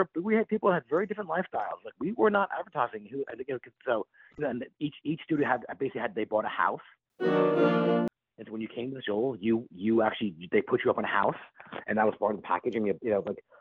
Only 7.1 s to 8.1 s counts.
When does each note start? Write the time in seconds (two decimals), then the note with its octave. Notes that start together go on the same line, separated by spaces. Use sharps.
7.22 D#3 F#3 B3 D4 F#4
7.56 F3 A#3 D4 F4